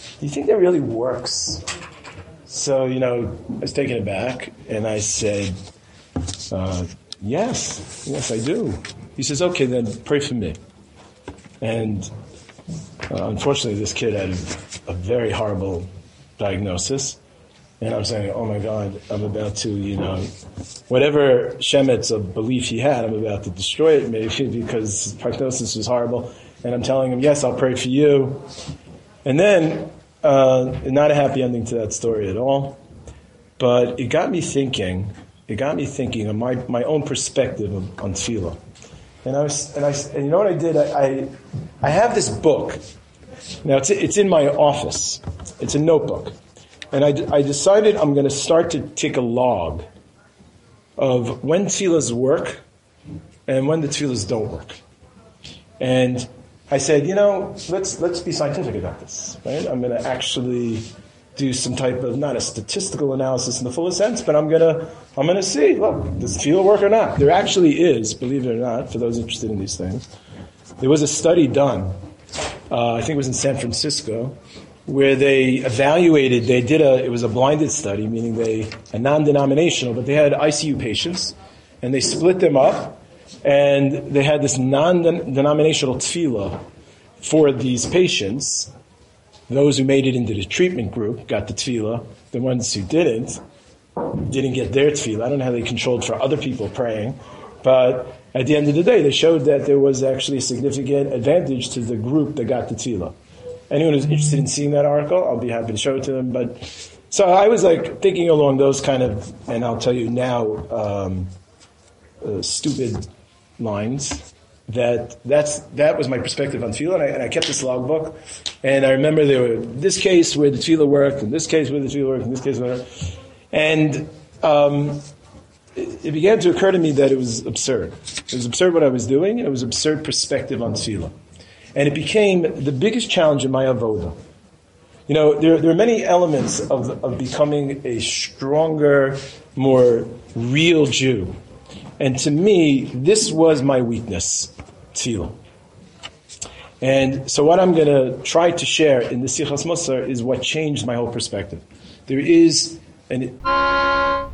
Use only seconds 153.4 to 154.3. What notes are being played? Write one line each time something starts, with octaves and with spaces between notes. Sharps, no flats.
C#4 C6 F6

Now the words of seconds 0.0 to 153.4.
you think that really works? So, you know, I was taken aback and I said, uh, Yes, yes, I do. He says, Okay, then pray for me. And uh, unfortunately, this kid had a, a very horrible diagnosis. And I'm saying, oh my God, I'm about to, you know, whatever shemetz of belief he had, I'm about to destroy it maybe because prognosis was horrible. And I'm telling him, yes, I'll pray for you. And then uh, not a happy ending to that story at all, but it got me thinking. It got me thinking on my, my own perspective on, on tefillah. And I was, and I, and you know what I did? I, I, I have this book. Now it's, it's in my office. It's a notebook. And I, I decided I'm going to start to take a log of when tefillahs work and when the tefillahs don't work. And I said, you know, let's let's be scientific about this, right? I'm going to actually do some type of not a statistical analysis in the fullest sense, but I'm gonna I'm gonna see. Look, does tefillah work or not? There actually is, believe it or not, for those interested in these things. There was a study done. Uh, I think it was in San Francisco, where they evaluated. They did a. It was a blinded study, meaning they a non-denominational, but they had ICU patients, and they split them up and they had this non-denominational tefillah for these patients. Those who made it into the treatment group got the tefillah. The ones who didn't, didn't get their tefillah. I don't know how they controlled for other people praying, but at the end of the day, they showed that there was actually a significant advantage to the group that got the tefillah. Anyone who's interested in seeing that article, I'll be happy to show it to them. But so I was like thinking along those kind of, and I'll tell you now, um, uh, stupid lines that that's that was my perspective on tefillah, and I, and I, kept this logbook. And I remember there were this case where the tefillah worked, and this case where the tefillah worked, and this case where, and um, it, began to occur to me that it was absurd. It was absurd what I was doing, and it was absurd perspective on tefillah. And it became the biggest challenge in my avoda. You know, there, there are many elements of, of becoming a stronger, more real Jew. And to me, this was my weakness, tefillah. And so what I'm going to try to share in the Sichas Musar is what changed my whole perspective. There is, and